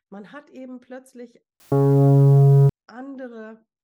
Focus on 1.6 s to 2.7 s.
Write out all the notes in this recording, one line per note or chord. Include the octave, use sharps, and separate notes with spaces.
C#3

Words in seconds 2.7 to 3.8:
andere